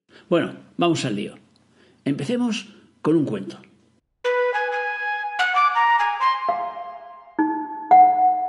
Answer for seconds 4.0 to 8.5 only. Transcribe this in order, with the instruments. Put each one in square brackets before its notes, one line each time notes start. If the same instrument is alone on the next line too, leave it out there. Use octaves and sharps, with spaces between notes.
[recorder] B4
G#5
G#5
F#5
D6
A#5
G#5
C6
[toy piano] F5
D#4
F#5